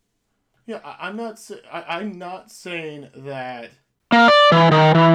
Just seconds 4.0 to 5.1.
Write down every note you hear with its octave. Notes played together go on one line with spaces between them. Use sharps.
A#3
D5
E3
D#3
E3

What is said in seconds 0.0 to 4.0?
Yeah, I, am not. I, I'm not saying that